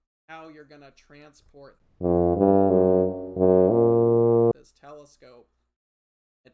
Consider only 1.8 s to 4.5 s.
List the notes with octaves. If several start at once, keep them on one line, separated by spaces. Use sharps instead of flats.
F2
G2
F#2
F#2
A#2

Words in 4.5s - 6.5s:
this telescope. It